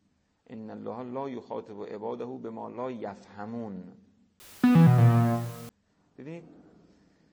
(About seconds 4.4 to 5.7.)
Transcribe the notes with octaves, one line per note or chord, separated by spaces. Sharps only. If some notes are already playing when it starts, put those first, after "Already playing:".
B3
E3
B2
A#2
A#2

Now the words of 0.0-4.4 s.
ان الله لا یخاطب عباده به ما لا یفهمون.